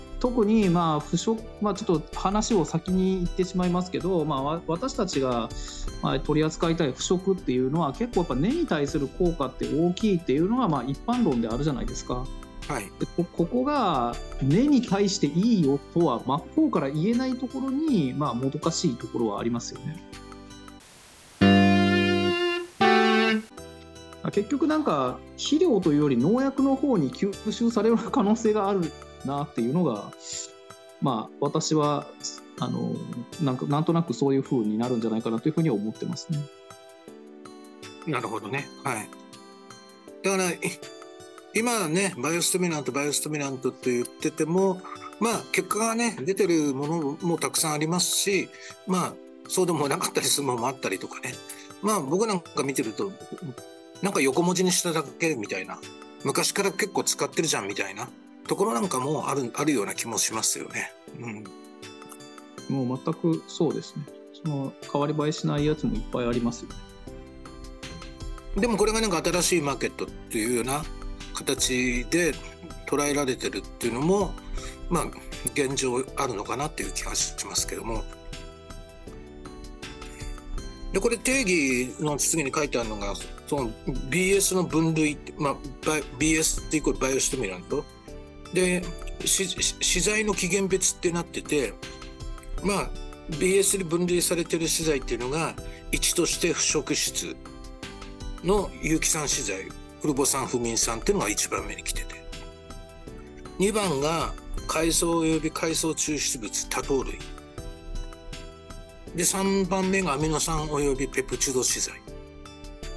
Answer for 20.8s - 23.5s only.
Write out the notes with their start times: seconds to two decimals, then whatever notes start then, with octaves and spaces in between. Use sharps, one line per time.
21.42 G2 F4
22.81 A3 F#4 G4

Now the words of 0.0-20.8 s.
特にまあ腐食、まあ、ちょっと話を先に言ってしまいますけど、まあ、私たちが取り扱いたい腐食っていうのは結構やっぱ根に対する効果って大きいっていうのはまあ一般論であるじゃないですか。はい、こここが根に対していいよとは真っ向から言えないところに、まあ、もどかしいところはありますよね。